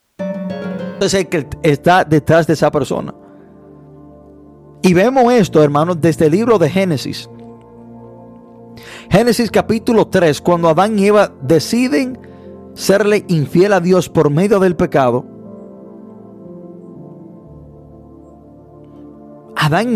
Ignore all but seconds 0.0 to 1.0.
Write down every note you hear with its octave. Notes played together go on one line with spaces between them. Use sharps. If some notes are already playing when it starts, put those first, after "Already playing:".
F#3 D5
F#3
C#3 C#5
F#3 A#4
B4
F#3 C5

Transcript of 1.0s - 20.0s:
es el que está detrás de esa persona. Y vemos esto, hermanos, desde el libro de Génesis. Génesis capítulo 3, cuando Adán y Eva deciden serle infiel a Dios por medio del pecado. Adán